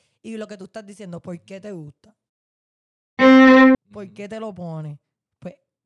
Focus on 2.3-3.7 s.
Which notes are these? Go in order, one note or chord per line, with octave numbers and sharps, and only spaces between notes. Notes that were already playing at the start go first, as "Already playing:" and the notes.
C4